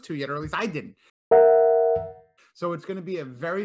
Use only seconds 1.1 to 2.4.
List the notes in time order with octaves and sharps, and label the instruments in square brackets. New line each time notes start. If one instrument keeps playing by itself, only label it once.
[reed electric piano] A#4 E5 F#5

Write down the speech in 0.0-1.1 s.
two yet, or at least I didn't.